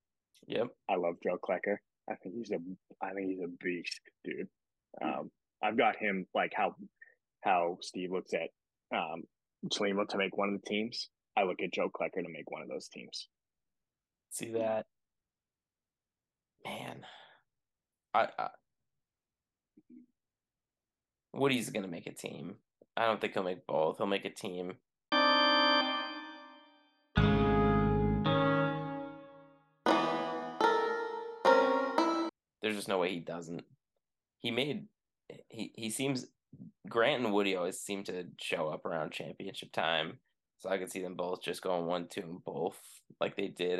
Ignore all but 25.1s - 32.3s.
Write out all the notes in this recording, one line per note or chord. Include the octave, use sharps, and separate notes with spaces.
C4 D4 D#4 D5 D6 G6
G#1 A2 C#3 G#3 G#4
D#3 C#4
E3 F#3 B3
A4 A#4
C4 C#4 A#4
E4